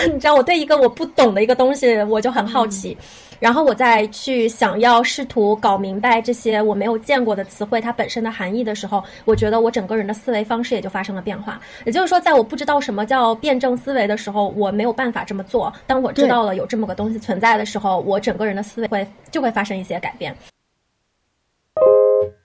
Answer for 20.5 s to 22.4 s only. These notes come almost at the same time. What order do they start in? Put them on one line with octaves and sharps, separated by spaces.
D#5 C5 G#4